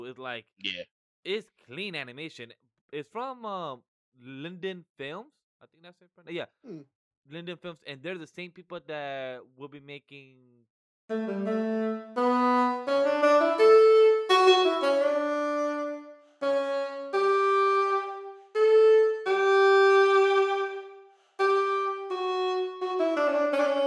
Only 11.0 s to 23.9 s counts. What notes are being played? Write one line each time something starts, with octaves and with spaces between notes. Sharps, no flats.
A3
G3
A3
B3
C#4
D4
D4
E4
A4
F#4
F#4
E4
C#4
D4
C#4
G4
A4
G4
G4
F#4
F#4
E4
D4
C#4
D4
C#4
D4
C#4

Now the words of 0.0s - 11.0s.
It's like Yeah. it's clean animation. It's from um Liden Films. I think that's it. Yeah, Hmm. Liden Films, and they're the same people that will be making